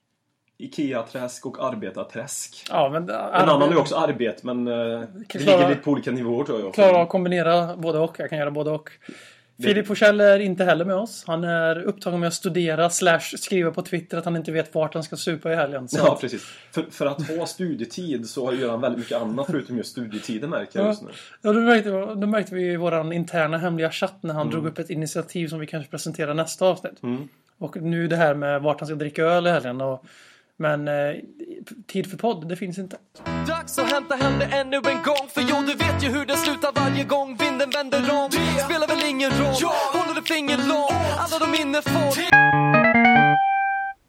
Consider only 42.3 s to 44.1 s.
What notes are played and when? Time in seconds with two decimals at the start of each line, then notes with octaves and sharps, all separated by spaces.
42.32 D3 G#5
42.53 D3
42.74 A#3 D#5
42.84 E5
42.94 A#3 F5
43.05 F#5
43.15 D3 G5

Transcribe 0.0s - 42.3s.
Ikea-träsk och arbetarträsk. Ja, men... En annan är också arbet, men uh, det Klara- ligger lite på olika nivåer tror jag. Klarar att kombinera både och. Jag kan göra både och. Filip Forsell är inte heller med oss. Han är upptagen med att studera slash skriva på Twitter att han inte vet vart han ska supa i helgen. Så. Ja, precis. För, för att ha studietid så gör han väldigt mycket annat förutom just studietiden märker jag Ja. just nu. Ja, då märkte, då märkte vi i vår interna hemliga chatt när han Mm. drog upp ett initiativ som vi kanske presenterar nästa avsnitt. Och nu det här med vart han ska dricka öl i helgen. Och, men eh, tid för podd, det finns inte. Dags att hämta hem det ännu en gång. För jo, du vet ju hur det slutar varje gång vinden vänder om. Det spelar väl ingen roll, håller du finger långt. Alla de minne får,